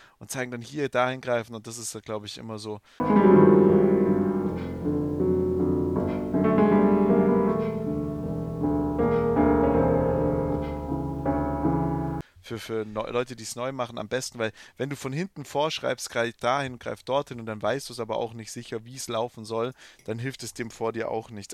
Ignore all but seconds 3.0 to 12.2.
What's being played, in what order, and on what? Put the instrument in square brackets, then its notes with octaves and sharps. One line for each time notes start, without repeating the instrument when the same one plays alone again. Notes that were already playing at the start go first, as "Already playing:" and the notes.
Already playing: [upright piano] G#1 B3
G#3
G3
F#3
G2 D#3 F3
G#1
G2 D#3
F1
F2 D3
F1 F#3
F2 D3
G1
F#2 D3
A3
G#3
G1 G3
F#2 D3 A#3
B3
E1 A3
D2 D3
E1
D2 D3
E1 A#3
D2 D3 A#3
C#4
E1 C4
D2 D3
D2
C#3 E3
D2 C#4
C#3 E3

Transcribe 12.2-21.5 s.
für, für Leute, die es neu machen, am besten, weil wenn du von hinten vorschreibst, greif dahin, greif dorthin und dann weißt du es aber auch nicht sicher, wie es laufen soll, dann hilft es dem vor dir auch nichts.